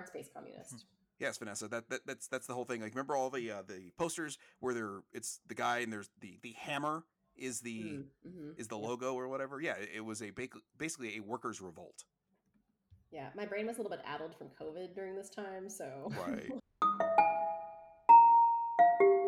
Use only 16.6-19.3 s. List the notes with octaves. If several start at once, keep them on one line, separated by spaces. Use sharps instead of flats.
D#6
E5
G#5
A#5
F5
G4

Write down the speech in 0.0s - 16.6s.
a space communist. Yes, Vanessa. That, that that's that's the whole thing. Like, remember all the uh, the posters where there it's the guy and there's the the hammer is the mm-hmm. is the logo or whatever. Yeah, it, it was a basically a workers' revolt. Yeah, my brain was a little bit addled from COVID during this time, so Right.